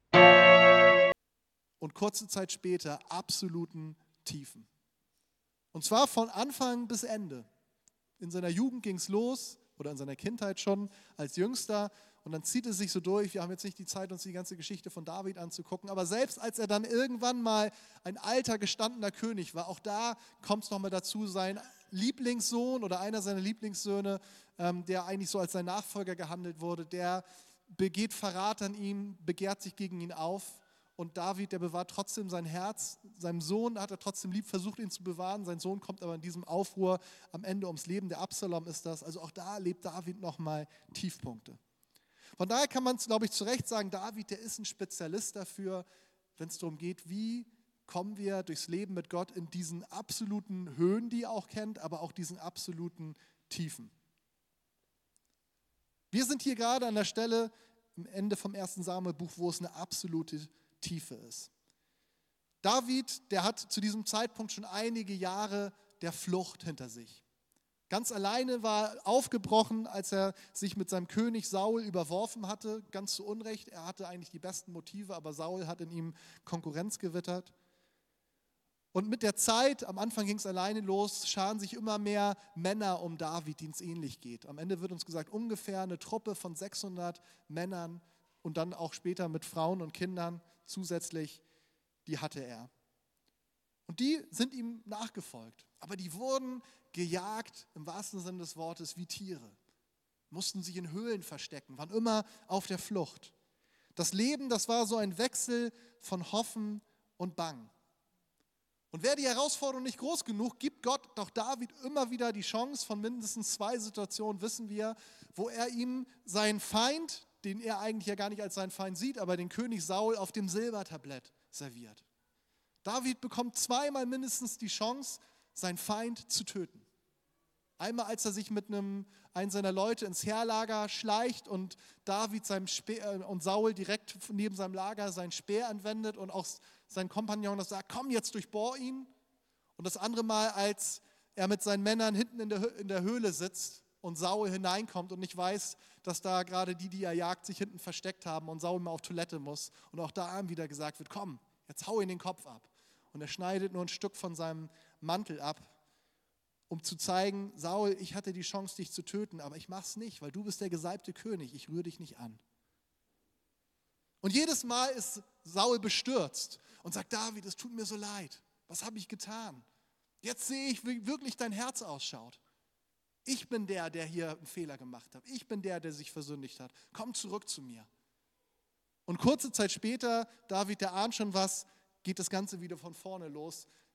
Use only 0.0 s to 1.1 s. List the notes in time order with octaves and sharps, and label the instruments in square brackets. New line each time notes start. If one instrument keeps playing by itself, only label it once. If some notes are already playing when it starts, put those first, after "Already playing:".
[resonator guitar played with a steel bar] A#2 F3 [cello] C#5 [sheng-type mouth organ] E5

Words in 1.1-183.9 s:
und kurze Zeit später absoluten Tiefen. Und zwar von Anfang bis Ende. In seiner Jugend ging es los, oder in seiner Kindheit schon als Jüngster. Und dann zieht es sich so durch. Wir haben jetzt nicht die Zeit, uns die ganze Geschichte von David anzugucken. Aber selbst als er dann irgendwann mal ein alter, gestandener König war, auch da kommt es nochmal dazu, sein Lieblingssohn oder einer seiner Lieblingssöhne, ähm, der eigentlich so als sein Nachfolger gehandelt wurde, der begeht Verrat an ihm, begehrt sich gegen ihn auf. Und David, der bewahrt trotzdem sein Herz. Seinem Sohn hat er trotzdem lieb, versucht ihn zu bewahren. Sein Sohn kommt aber in diesem Aufruhr am Ende ums Leben. Der Absalom ist das. Also auch da lebt David nochmal Tiefpunkte. Von daher kann man, glaube ich, zu Recht sagen, David, der ist ein Spezialist dafür, wenn es darum geht, wie kommen wir durchs Leben mit Gott in diesen absoluten Höhen, die er auch kennt, aber auch diesen absoluten Tiefen. Wir sind hier gerade an der Stelle am Ende vom ersten Samuelbuch, wo es eine absolute Tiefe ist. David, der hat zu diesem Zeitpunkt schon einige Jahre der Flucht hinter sich. Ganz alleine war aufgebrochen, als er sich mit seinem König Saul überworfen hatte, ganz zu Unrecht. Er hatte eigentlich die besten Motive, aber Saul hat in ihm Konkurrenz gewittert. Und mit der Zeit, am Anfang ging es alleine los, scharen sich immer mehr Männer um David, denen es ähnlich geht. Am Ende wird uns gesagt, ungefähr eine Truppe von 600 Männern und dann auch später mit Frauen und Kindern zusätzlich, die hatte er. Und die sind ihm nachgefolgt. Aber die wurden gejagt, im wahrsten Sinne des Wortes, wie Tiere. Mussten sich in Höhlen verstecken, waren immer auf der Flucht. Das Leben, das war so ein Wechsel von Hoffen und Bang. Und wäre die Herausforderung nicht groß genug, gibt Gott doch David immer wieder die Chance von mindestens zwei Situationen, wissen wir, wo er ihm seinen Feind, den er eigentlich ja gar nicht als seinen Feind sieht, aber den König Saul auf dem Silbertablett serviert. David bekommt zweimal mindestens die Chance, seinen Feind zu töten. Einmal, als er sich mit einem, einem seiner Leute ins Heerlager schleicht und David seinem Speer, äh, und Saul direkt neben seinem Lager seinen Speer anwendet und auch sein Kompagnon das sagt, komm jetzt durchbohr ihn. Und das andere Mal, als er mit seinen Männern hinten in der, in der Höhle sitzt und Saul hineinkommt und nicht weiß, dass da gerade die, die er jagt, sich hinten versteckt haben und Saul mal auf Toilette muss. Und auch da ihm wieder gesagt wird, komm, jetzt hau ihn den Kopf ab. Und er schneidet nur ein Stück von seinem Mantel ab, um zu zeigen, Saul, ich hatte die Chance, dich zu töten, aber ich mach's nicht, weil du bist der gesalbte König, ich rühre dich nicht an. Und jedes Mal ist Saul bestürzt und sagt, David, es tut mir so leid. Was habe ich getan? Jetzt sehe ich, wie wirklich dein Herz ausschaut. Ich bin der, der hier einen Fehler gemacht hat. Ich bin der, der sich versündigt hat. Komm zurück zu mir. Und kurze Zeit später, David, der ahnt schon was, geht das Ganze wieder von vorne los.